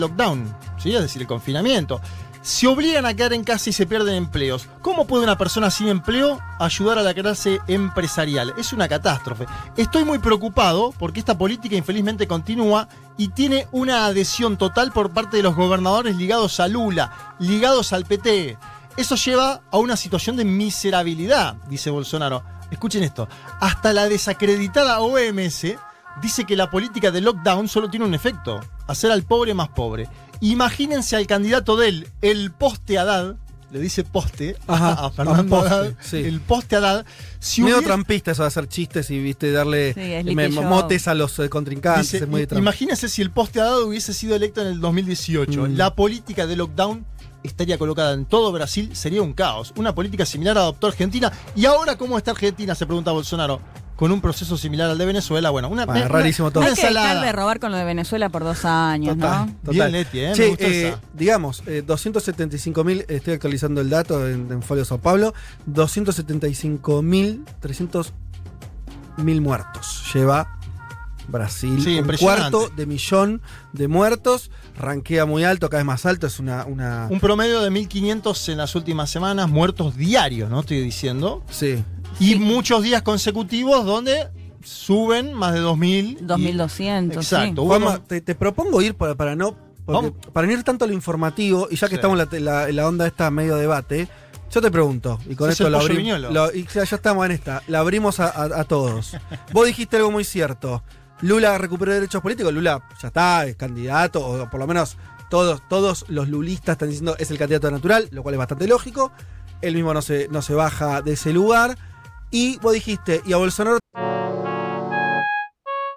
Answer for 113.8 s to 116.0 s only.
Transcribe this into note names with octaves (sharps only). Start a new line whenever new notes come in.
A#2 D3 F#3 A#3
C#4
G#5
C#5